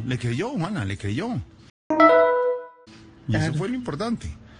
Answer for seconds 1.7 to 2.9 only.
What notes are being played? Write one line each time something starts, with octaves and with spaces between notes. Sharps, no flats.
D#4
E5
B4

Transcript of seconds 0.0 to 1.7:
Le creyó, Juana, le creyó.